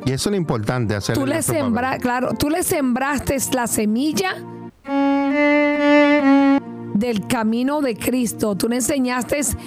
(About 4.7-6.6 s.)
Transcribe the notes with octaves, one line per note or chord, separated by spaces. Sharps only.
C#4
D4
D4
C#4